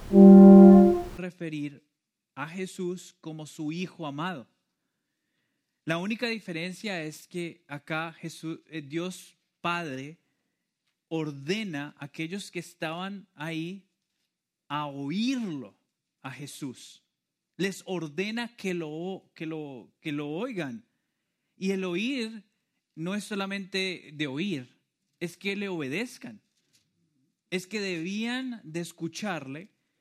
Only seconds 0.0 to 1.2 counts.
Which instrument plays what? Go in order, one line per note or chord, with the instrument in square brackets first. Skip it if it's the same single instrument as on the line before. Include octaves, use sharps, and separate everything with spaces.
[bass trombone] G3 [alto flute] F4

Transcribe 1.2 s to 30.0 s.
referir a Jesús como su Hijo amado. La única diferencia es que acá Jesús, eh, Dios Padre ordena a aquellos que estaban ahí a oírlo a Jesús. Les ordena que lo, que lo, que lo oigan. Y el oír no es solamente de oír, es que le obedezcan. Es que debían de escucharle